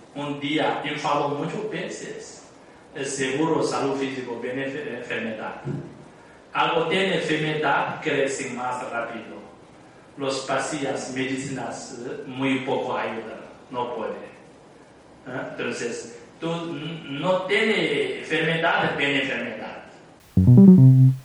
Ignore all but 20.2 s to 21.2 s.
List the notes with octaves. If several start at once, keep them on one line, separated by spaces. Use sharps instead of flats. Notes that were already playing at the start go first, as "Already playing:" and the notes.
F#2
B2
G3
F#3
C3